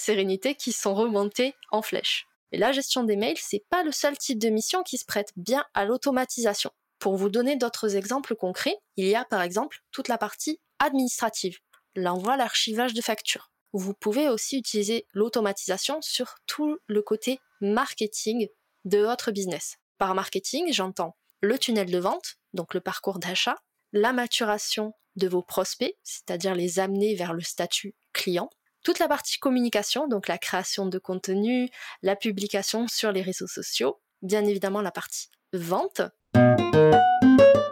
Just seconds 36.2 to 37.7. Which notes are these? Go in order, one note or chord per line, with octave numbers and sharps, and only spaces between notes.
B2
F4
D#3
F#5
C4
C#5
D5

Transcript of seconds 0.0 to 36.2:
sérénité qui sont remontés en flèche. Et la gestion des mails, c'est pas le seul type de mission qui se prête bien à l'automatisation. Pour vous donner d'autres exemples concrets, il y a par exemple toute la partie administrative, l'envoi, l'archivage de factures. Vous pouvez aussi utiliser l'automatisation sur tout le côté marketing de votre business. Par marketing, j'entends le tunnel de vente, donc le parcours d'achat, la maturation de vos prospects, c'est-à-dire les amener vers le statut client, toute la partie communication, donc la création de contenu, la publication sur les réseaux sociaux, bien évidemment la partie vente,